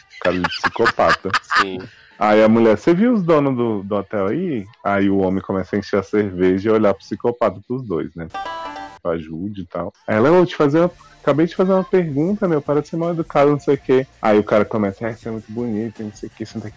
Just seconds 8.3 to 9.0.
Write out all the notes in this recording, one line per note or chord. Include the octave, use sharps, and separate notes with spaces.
G4
E4
D4
G4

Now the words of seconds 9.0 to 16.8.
Pra ajude e tal. Aí ela, eu vou te fazer uma. Acabei de fazer uma pergunta, meu, para de ser mal educado, não sei o quê. Aí o cara começa, ah, você é muito bonito, não sei o que, senta aqui